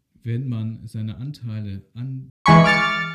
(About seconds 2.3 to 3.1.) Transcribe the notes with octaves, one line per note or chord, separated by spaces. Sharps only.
E3 G#3 G#5 B5 C#6
D6 F6 A6 C#7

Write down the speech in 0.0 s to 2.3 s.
wenn man seine Anteile an